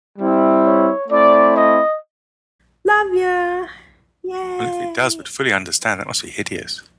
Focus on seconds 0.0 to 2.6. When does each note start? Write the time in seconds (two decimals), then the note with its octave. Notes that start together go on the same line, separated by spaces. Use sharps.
0.19 G3 C4 E4
0.64 C#5
1.09 A3 C4 E4 D5
1.54 D#5